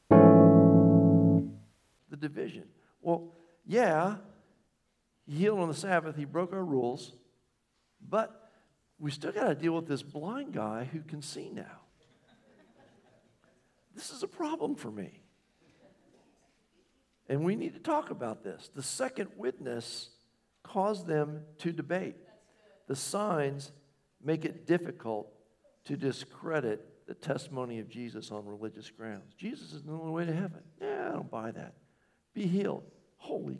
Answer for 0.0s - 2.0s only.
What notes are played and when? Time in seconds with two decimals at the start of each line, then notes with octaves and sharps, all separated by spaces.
0.11 G#2 E3 F3 A3 C#4